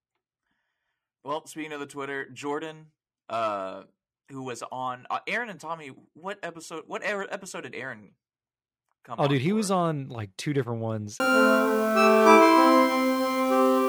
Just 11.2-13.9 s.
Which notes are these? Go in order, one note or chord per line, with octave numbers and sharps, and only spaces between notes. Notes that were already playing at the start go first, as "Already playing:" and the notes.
Already playing: C4 F6
A3
A3
G4 E6
E4 D6
C6
C4
C4
C4
G4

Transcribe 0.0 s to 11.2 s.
Well, speaking of the Twitter, Jordan, uh, who was on uh, Aaron and Tommy, what episode? What er- episode did Aaron come? Oh dude, he for? was on like two different ones.